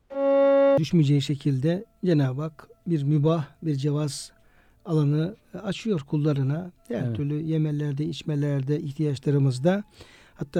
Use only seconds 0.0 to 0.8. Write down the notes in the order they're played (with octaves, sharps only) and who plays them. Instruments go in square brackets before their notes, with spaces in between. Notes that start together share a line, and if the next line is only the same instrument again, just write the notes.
[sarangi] C#4